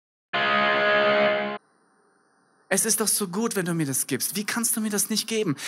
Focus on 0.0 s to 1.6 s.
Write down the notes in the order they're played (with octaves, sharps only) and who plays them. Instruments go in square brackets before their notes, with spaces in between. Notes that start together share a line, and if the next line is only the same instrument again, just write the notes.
[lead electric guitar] G#3 F4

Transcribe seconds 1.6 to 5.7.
Es ist doch so gut, wenn du mir das gibst. Wie kannst du mir das nicht geben?